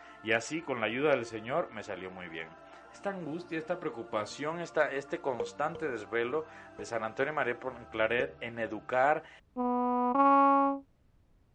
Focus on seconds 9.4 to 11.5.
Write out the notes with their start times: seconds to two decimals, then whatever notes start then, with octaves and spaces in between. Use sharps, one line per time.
9.57 B3
10.15 C#4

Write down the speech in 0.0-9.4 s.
Y así con la ayuda del Señor me salió muy bien. Esta angustia, esta preocupación, esta, este constante desvelo de San Antonio María Claret en educar,